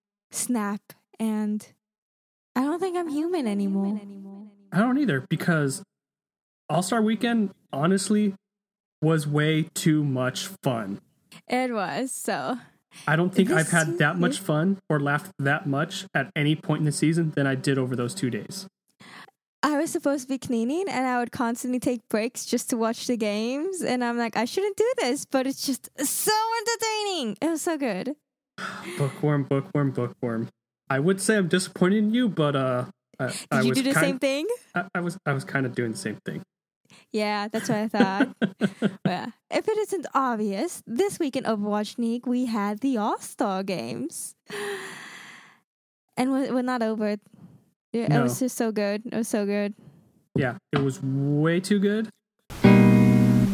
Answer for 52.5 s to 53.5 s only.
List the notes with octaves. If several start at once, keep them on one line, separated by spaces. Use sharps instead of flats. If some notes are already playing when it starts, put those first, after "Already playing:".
B2 G3 A#3 D#4